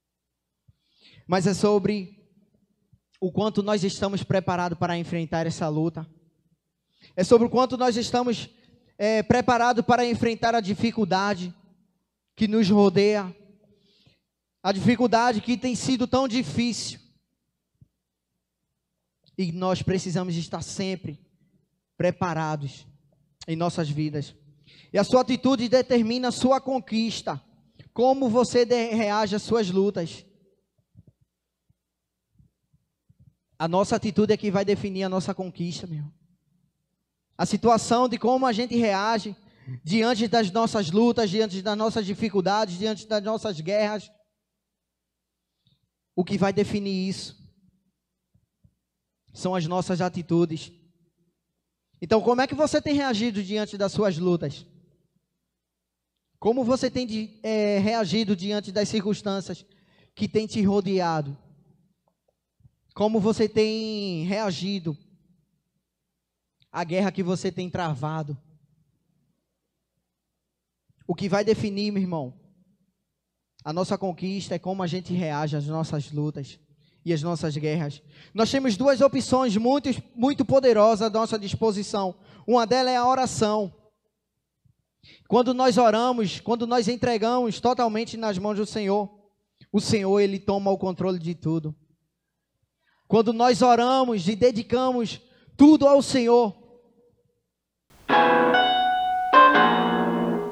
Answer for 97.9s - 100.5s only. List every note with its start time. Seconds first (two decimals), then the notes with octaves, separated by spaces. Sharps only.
98.10 D#2 C#3 F3 B3 E4 G#5
98.54 F#5
99.34 D4 C5
99.54 E2 F3 A#3 G#4 F#5